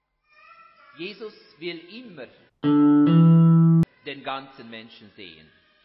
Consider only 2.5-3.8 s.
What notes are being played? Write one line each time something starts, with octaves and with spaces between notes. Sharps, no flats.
D3
E3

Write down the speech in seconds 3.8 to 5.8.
den ganzen Menschen sehen.